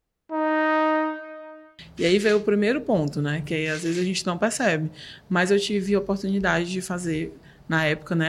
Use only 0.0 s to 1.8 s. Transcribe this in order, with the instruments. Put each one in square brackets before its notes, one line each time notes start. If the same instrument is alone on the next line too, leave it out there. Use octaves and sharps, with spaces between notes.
[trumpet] D#4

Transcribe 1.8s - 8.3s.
E aí veio o primeiro ponto, né, que aí, às vezes a gente não percebe, mas eu tive a oportunidade de fazer na época, né?